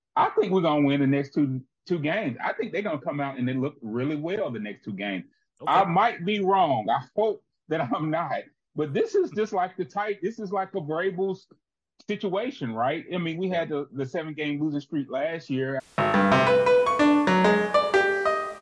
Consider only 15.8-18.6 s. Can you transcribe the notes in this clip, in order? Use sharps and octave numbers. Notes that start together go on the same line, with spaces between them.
G#1
G2
C3
B4
B4
C#6
D4
F#3
G#3
D5
G4
D#5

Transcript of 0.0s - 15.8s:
I think we're gonna win the next two two games. I think they're gonna come out and they look really well the next two games. Okay. I might be wrong. I hope that I'm not. But this is just like the tight. This is like a Vrabel's situation, right? I mean, we had the, the seven game losing streak last year.